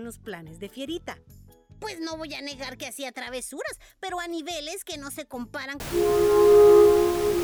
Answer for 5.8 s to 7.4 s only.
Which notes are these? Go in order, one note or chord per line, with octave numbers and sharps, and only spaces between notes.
F4 G#4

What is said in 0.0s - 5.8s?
en los planes de Fierita. Pues no voy a negar que hacía travesuras, pero a niveles que no se comparan